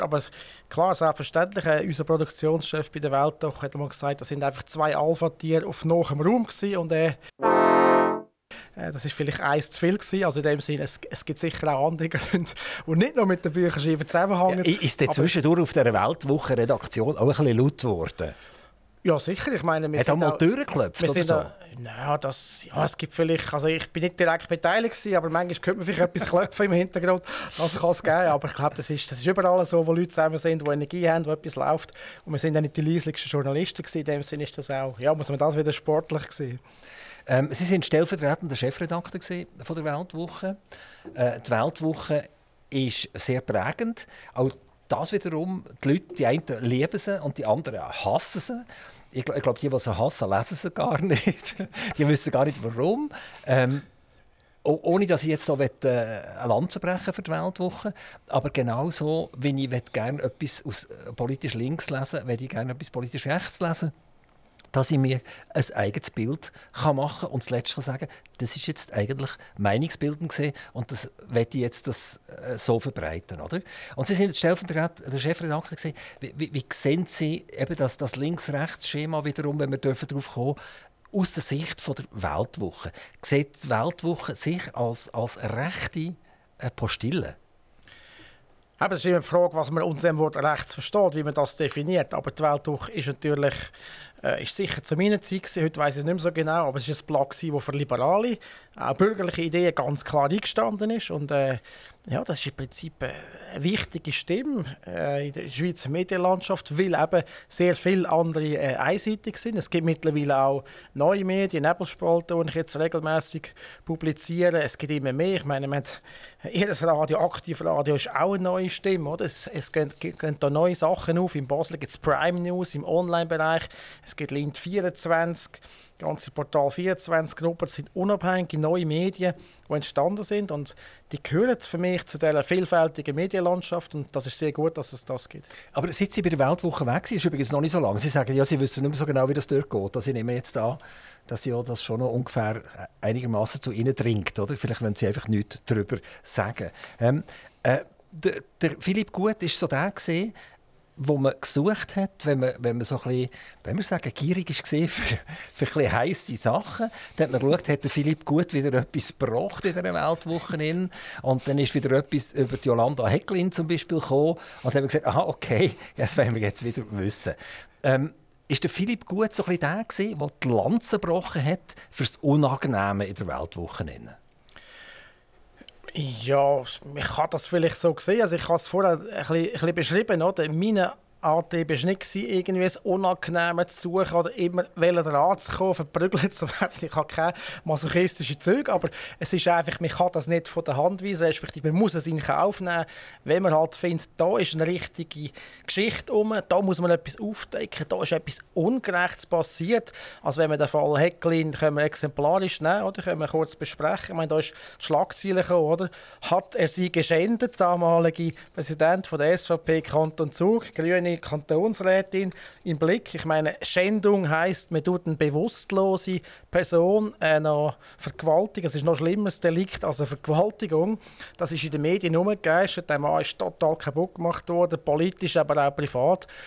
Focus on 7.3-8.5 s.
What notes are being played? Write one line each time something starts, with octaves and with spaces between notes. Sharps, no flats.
C3 F3 A3 C4 D#4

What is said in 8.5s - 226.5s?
äh, das ist vielleicht eins zu viel gewesen. Also in dem Sinne, es, es gibt sicher auch andere Gründe, die nicht nur mit den Büchern zusammenhängen. Ja, ist der zwischendurch auf dieser Weltwoche-Redaktion auch ein bisschen laut geworden? Ja, sicher. Ich meine, wir Hat sind mal durchgeklopft oder so? Ja, das, ja, es gibt vielleicht, also ich bin nicht direkt beteiligt gewesen, aber manchmal könnte man vielleicht etwas klopfen im Hintergrund. Das kann es geben, aber ich glaube, das ist, das ist überall so, wo Leute zusammen sind, die Energie haben, wo etwas läuft. Und wir sind dann nicht die leislichsten Journalisten gewesen. In dem Sinne ist das auch, ja, muss man das wieder sportlich sehen. Ähm, Sie sind stellvertretender Chefredakteur von der Weltwoche. Äh, die Weltwoche ist sehr prägend. Auch das wiederum, die Leute, die einen lieben sie und die anderen hassen sie ich, ich glaube, die, die sie hassen, lesen sie gar nicht. die wissen gar nicht, warum. Ähm, ohne dass ich jetzt so äh, eine Lanze brechen für die Weltwoche, aber genauso, wenn ich gerne etwas aus äh, politisch links lesen, will ich gerne etwas politisch rechts lesen dass ich mir ein eigenes Bild kann machen kann und zuletzt kann sagen, das ist jetzt eigentlich Meinungsbildung gesehen und das werde ich jetzt das äh, so verbreiten, oder? Und Sie sind jetzt stellvertretend der Chefredakteur gesehen. Wie, wie, wie, sehen Sie eben das, das Links-Rechts-Schema wiederum, wenn wir dürfen darauf kommen, aus der Sicht von der Weltwoche? Sieht die Weltwoche sich als, als rechte äh, Postille? Es ist immer die Frage, was man unter dem Wort rechts versteht, wie man das definiert. Aber die Weltwoche ist natürlich äh, ist sicher zu meiner Zeit gewesen. heute weiß ich es nicht mehr so genau, aber es ist ein Blatt das für Liberale, auch bürgerliche Ideen ganz klar eingestanden ist und äh, ja, das ist im Prinzip eine wichtige Stimme äh, in der Schweizer Medienlandschaft, weil eben sehr viele andere äh, einseitig sind. Es gibt mittlerweile auch neue Medien, Nebelspalten, die ich jetzt regelmäßig publiziere. Es gibt immer mehr. Ich meine, man hat, jedes Radio, Aktivradio ist auch eine neue Stimme. Oder? Es, es gehen, gehen da neue Sachen auf. In Basel gibt es Prime News im Online-Bereich. Es gibt Lint 24 ganze Portal 24 Gruppen, das sind unabhängige neue Medien, die entstanden sind und die gehören für mich zu dieser vielfältigen Medienlandschaft und das ist sehr gut, dass es das gibt. Aber seit Sie bei der Weltwoche weg sind, ist übrigens noch nicht so lange. Sie sagen, ja, Sie wissen nicht mehr so genau, wie das durchgeht. Also ich nehme jetzt an, dass ja das schon noch ungefähr einigermaßen zu Ihnen dringt, oder? Vielleicht wenn Sie einfach nichts darüber sagen. Ähm, äh, der, der Philipp Gut ist so der gesehen, wo man gesucht hat, wenn man, wenn man so ein bisschen, wenn wir sagen, gierig ist für, für ein heisse Sachen, dann hat man geschaut, hat der Philipp gut wieder etwas gebracht in dieser Weltwoche und dann ist wieder etwas über die Jolanda Hecklin zum Beispiel gekommen und dann haben wir gesagt, aha, okay, das wollen wir jetzt wieder wissen. Ähm, ist der Philipp gut so ein bisschen der gewesen, der die Lanze gebrochen hat für das Unangenehme in der Weltwoche? Ja, ich habe das vielleicht so gesehen. Also ich habe es vorher ein bisschen, ein bisschen beschrieben. Oder? Mein Antrieb war nicht, irgendwie ein Unangenehmes zu suchen oder immer dran zu kommen, verprügelt zu werden. Ich habe keine masochistische Züge, aber es ist einfach, man kann das nicht von der Hand weisen, respektive man muss es in Kauf nehmen, wenn man halt findet, da ist eine richtige Geschichte um, da muss man etwas aufdecken, da ist etwas Ungerechtes passiert. Also wenn wir den Fall Hecklin können wir exemplarisch nehmen, oder können wir kurz besprechen. Ich meine, da ist die Schlagzeile gekommen, oder? Hat er sie geschändet, damalige Präsident von der SVP Kanton Zug, grüne Kantonsrätin im Blick. Ich meine, Schändung heißt, man tut eine bewusstlose Person äh, noch vergewaltigen. Es ist noch schlimmeres Delikt als eine Vergewaltigung. Das ist in den Medien umgegeistert. Der Mann ist total kaputt gemacht worden, politisch, aber auch privat.